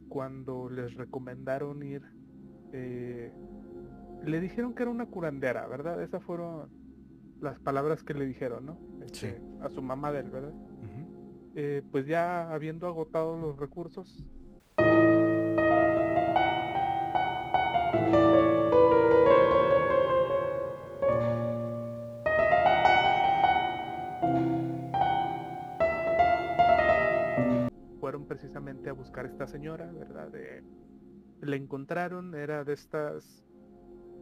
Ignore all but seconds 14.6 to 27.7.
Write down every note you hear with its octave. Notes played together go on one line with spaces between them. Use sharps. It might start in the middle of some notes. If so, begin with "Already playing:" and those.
A2 E3 D#5
D#5
F5
E5
E5
F5
F#5
G5
F#5
F#5
F5
A2 E3 E5
D5
C#5
B4
A#4
B4
C#5
C5
C#5
C#5
C5
C5
C#5
C#5
A#2 D5
D#5
E5
F5
F#5
F#5
G5
G5
F#5
C3 E3 F5
G5
F#5
E5
E5
F5
F5
E5
D#5
E5
B2 D5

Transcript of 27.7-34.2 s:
fueron precisamente a buscar a esta señora, ¿verdad? De, le encontraron, era de estas,